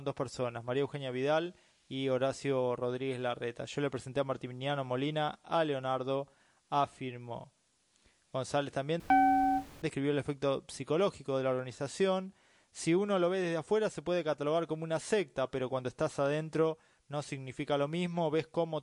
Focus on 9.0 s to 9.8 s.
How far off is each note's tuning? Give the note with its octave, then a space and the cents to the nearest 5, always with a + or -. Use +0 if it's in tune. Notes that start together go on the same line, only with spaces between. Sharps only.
C#4 +0 G5 -45